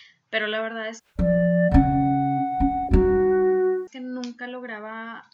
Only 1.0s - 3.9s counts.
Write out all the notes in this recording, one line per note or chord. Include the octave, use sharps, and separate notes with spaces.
F3 D5
C#3 C#4 F#5
C#4
G3 D#4 F#4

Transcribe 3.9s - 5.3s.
que nunca lograba